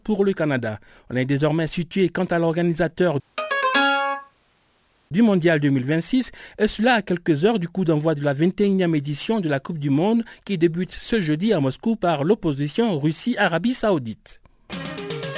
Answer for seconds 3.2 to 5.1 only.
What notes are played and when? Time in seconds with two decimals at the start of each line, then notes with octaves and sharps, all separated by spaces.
3.38 D#5
3.51 C#5
3.63 C5
3.74 C#4 C#5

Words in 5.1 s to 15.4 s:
du Mondial 2026 et cela à quelques heures du coup d'envoi de la 21e édition de la Coupe du Monde qui débute ce jeudi à Moscou par l'opposition Russie-Arabie Saoudite.